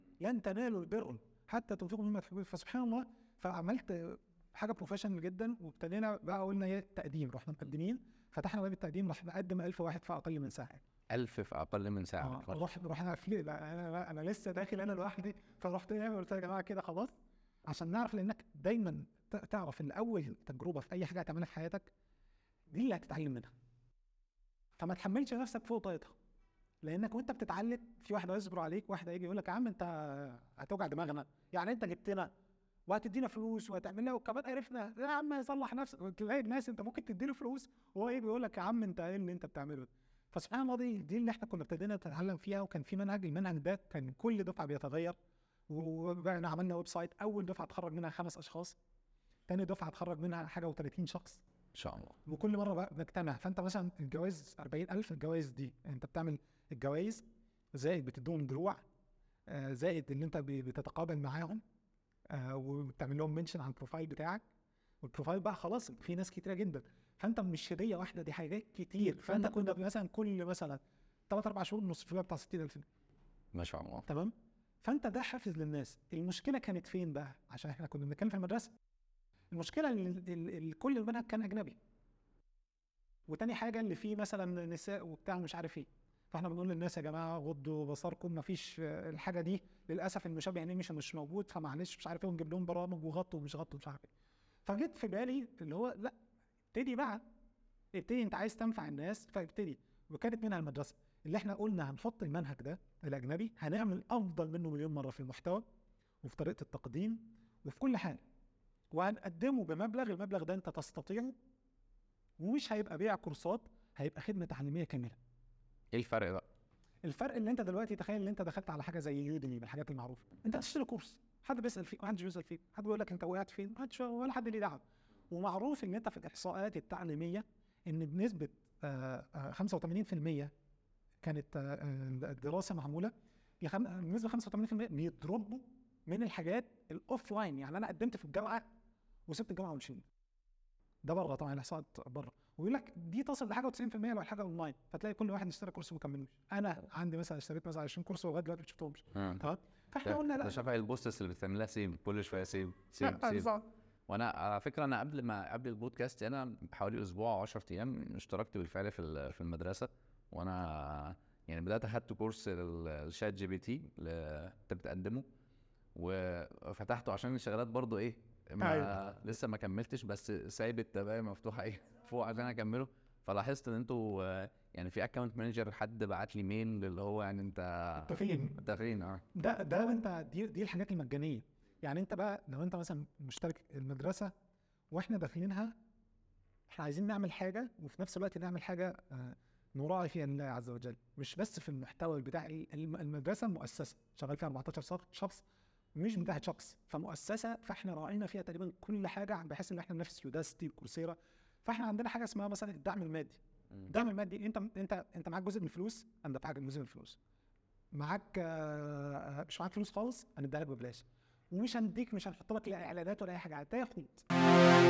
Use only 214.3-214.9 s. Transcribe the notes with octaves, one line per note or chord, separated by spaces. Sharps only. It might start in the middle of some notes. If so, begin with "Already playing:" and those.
Already playing: C3 F3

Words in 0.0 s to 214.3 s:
لن تنالوا البر. حتى تنفقوا مما تحبون. فسبحان الله فعملت حاجة بروفيشنال جدا وابتدينا بقى قلنا إيه تقديم. رحنا مقدمين فتحنا باب التقديم راح نقدم 1000 واحد في أقل من ساعة. ألف في أقل من ساعة. آه رحنا رحنا لا أنا أنا لسه داخل أنا لوحدي. فرحت إيه قلت يا جماعة كده خلاص. عشان نعرف لأنك دايما تعرف ان اول تجربة في أي حاجة هتعملها في حياتك دي اللي هتتعلم منها. فما تحملش نفسك فوق طاقتها. لأنك وأنت بتتعلم في واحد هيصبر عليك واحد هيجي يقول لك يا عم أنت هتوجع دماغنا. يعني أنت جبتنا وهتدينا فلوس وهتعمل لنا وكمان عرفنا. يا عم صلح نفسك. تلاقي الناس أنت ممكن تديله فلوس وهو إيه بيقول لك يا عم أنت إيه اللي أنت بتعمله فسبحان الله دي دي اللي إحنا كنا ابتدينا نتعلم فيها وكان في منهج. المنهج ده كان كل دفعة بيتغير. وبقينا عملنا website. أول دفعة اتخرج منها خمس أشخاص. تاني دفعة اتخرج منها حاجة و30 شخص. شاء الله. وكل مرة بقى بنجتمع. فأنت مثلا الجوائز 40000 الجوائز دي أنت بتعمل الجوائز زائد بتديهم دروع آه، زائد إن أنت بتتقابل معاهم آه، وبتعمل لهم mention على ال profile بتاعك. وال profile بقى خلاص في ناس كتيرة جدا. فأنت مش هدية واحدة دي حاجات كتير. فأنت كنا مثلا كل مثلا ثلاث أربع شهور نص فيها بتاع 60000 ما شاء الله. تمام؟ فأنت ده حافز للناس. المشكلة كانت فين بقى؟ عشان إحنا كنا بنتكلم في المدرسة. المشكلة إن ال- ال- ال- كل المنهج كان أجنبي. وتاني حاجة اللي فيه مثلا نساء وبتاع مش عارف إيه. فإحنا بنقول للناس يا جماعة غضوا بصركم مفيش الحاجة دي. للأسف المشابه انيميشن مش موجود. فمعلش مش عارف إيه ونجيب لهم برامج وغطوا ومش غطوا مش عارف إيه. فجيت في بالي اللي هو لأ ابتدي بقى. ابتدي أنت عايز تنفع الناس فابتدي. وكانت منها المدرسة. اللي إحنا قلنا هنحط المنهج ده الأجنبي هنعمل أفضل منه مليون مرة في المحتوى وفي طريقة التقديم وفي كل حاجة. وهنقدمه بمبلغ المبلغ ده انت تستطيعه ومش هيبقى بيع كورسات هيبقى خدمة تعليمية كاملة. إيه الفرق بقى؟ الفرق اللي انت دلوقتي تخيل ان انت دخلت على حاجة زي يوديمي من الحاجات المعروفة. انت هتشتري كورس حد بيسأل فيك محدش بيسأل فيك حد بيقول لك انت وقعت فين؟ محدش ولا حد ليه دعوة. ومعروف ان انت في الإحصاءات التعليمية ان بنسبة آه، آه، 85% كانت آه، آه، الدراسه معمولة. بنسبه 85% بيضربوا من الحاجات ال offline يعني أنا قدمت في الجامعة وسبت الجامعة ومشيت ده بره طبعا الإحصاءات بره. ويقول لك دي تصل لحاجه و90% لو حاجة اونلاين فتلاقي كل واحد اشترى course وما كملوش. أنا عندي مثلا اشتريت مثلا 20 course ولغاية دلوقتي ما شفتهمش. مم. تمام؟ فإحنا قلنا لا. شبه ال posts اللي بتعملها same كل شوية same same same بالظبط. وأنا على فكرة أنا قبل ما قبل البودكاست أنا بحوالي أسبوع أو 10 أيام اشتركت بالفعل في في المدرسة. وأنا يعني بدأت أخدت course ال ChatGPT اللي أنت بتقدمه. وفتحته عشان الشغلات برضو إيه ما أيوة. لسه ما كملتش بس سايب ال tab ية مفتوحه إيه فوق عشان أكمله. فلاحظت إن أنتوا يعني في account manager حد بعت لي mail اللي هو يعني أنت أنت فين؟ أنت فين؟ آه. ده ده أنت دي دي الحاجات المجانية. يعني أنت بقى لو أنت مثلا مشترك المدرسة وإحنا داخلينها إحنا عايزين نعمل حاجة وفي نفس الوقت نعمل حاجة آه، نراعي فيها الله عز وجل. مش بس في المحتوى بتاع الم- المدرسة المؤسسه شغال فيها 14 شخص- شخص مش بتاعت شخص فمؤسسة فإحنا راعينا فيها تقريبا كل حاجة بحيث إن إحنا ننافس يوداستي وكورسيرا فإحنا عندنا حاجة اسمها مثلا الدعم المادي. الدعم المادي أنت أنت أنت معاك جزء من الفلوس أنا دافعك جزء من الفلوس معاك آه، مش معاك فلوس خالص هنديها لك ببلاش. ومش هنديك مش هنحط لك لا إعلانات ولا أي حاجة هتاخد